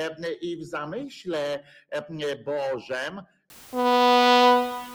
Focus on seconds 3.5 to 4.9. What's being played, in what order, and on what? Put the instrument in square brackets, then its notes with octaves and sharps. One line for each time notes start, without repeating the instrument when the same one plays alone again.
[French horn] B3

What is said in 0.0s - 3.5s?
i w zamyśle Bożem,